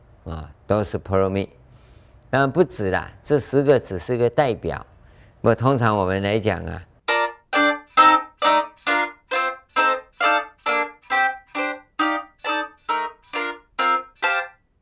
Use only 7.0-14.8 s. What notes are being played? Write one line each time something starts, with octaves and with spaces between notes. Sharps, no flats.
F4 A#4 D5 A5
D4 A4 D5 G5
C4 D#4 A4 D#5
A3 D#4 A4 D5
D4 F4 A#4
C4 F4 C5
C4 D#4 A4 C5
D#4 A4 D5 F5
A#3 D4 A4
C4 G4 C5 G5
D4 G4 C5
D#4 G4 D5 F5
D#4 A4 D5 A5
A3 D#4 A#4
D4 F4 A#4
C4 F4 A#4
G4 C5 F5 A5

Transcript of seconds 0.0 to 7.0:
啊，都是波罗蜜。当然不止啦，这十个只是个代表。不过通常我们来讲啊。